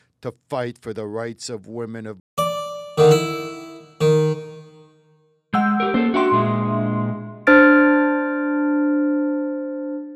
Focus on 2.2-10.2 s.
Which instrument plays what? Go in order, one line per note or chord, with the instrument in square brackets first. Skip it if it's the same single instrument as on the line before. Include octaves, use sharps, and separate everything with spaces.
[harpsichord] D5
D3 D#3
E4
D#3
[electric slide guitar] G#3 [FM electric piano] F#5 E6 G6
[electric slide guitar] G4 A#4
[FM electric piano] A#3 C#4 [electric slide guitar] A4 C5
[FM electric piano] D4 E5 C6 [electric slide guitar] F#4 G5
[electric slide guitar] A#2 G#3
[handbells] D4 C5 F6 A6 D7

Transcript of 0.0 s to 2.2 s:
to fight for the rights of women, of